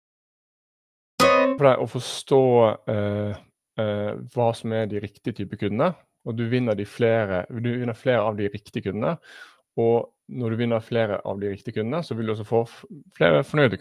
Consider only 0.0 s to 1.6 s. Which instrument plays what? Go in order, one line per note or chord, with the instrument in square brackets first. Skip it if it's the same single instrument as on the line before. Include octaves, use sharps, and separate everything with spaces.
[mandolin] B3 D#5 [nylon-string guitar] C4 C#5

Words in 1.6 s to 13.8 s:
for deg å forstå eh, eh, hva som er de riktige type kundene. Og du vinner, flere, du vinner flere av de riktige kundene. Og når du vinner flere av de riktige kundene, så vil du også få flere fornøyde